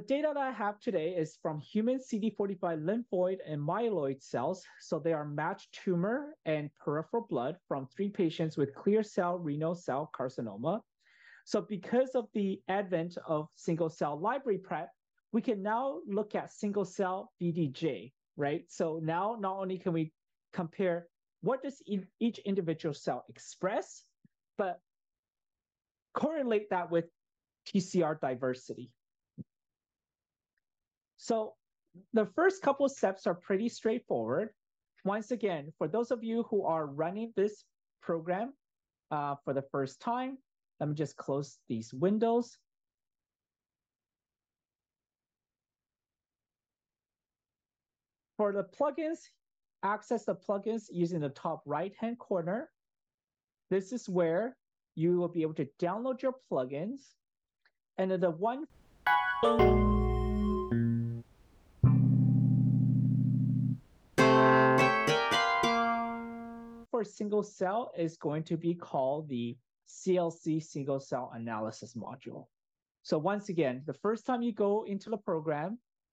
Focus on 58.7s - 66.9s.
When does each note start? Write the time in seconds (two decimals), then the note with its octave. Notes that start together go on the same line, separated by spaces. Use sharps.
59.06 F#5 G#5 B5 C#6 F#6 G#6
59.43 A#3 A4 D5
59.59 A#1 G#3 F#4 C6
60.71 A#2
61.83 B2 D#3 G3 C4
64.18 C3 A3 C5
64.78 C#5 E5 G5
65.07 A#4 D5 G5 G#5
65.31 B4 F5 B5 C6
65.63 A#3 F5 D6